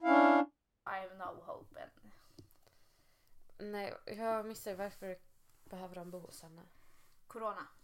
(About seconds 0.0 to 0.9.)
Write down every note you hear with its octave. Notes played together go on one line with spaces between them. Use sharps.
C#4 D4 E4 F5